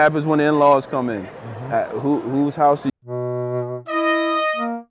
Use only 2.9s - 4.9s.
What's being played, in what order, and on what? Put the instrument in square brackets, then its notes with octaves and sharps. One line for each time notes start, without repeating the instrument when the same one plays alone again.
[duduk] B2
[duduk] E4 [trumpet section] D#5
[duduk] A#3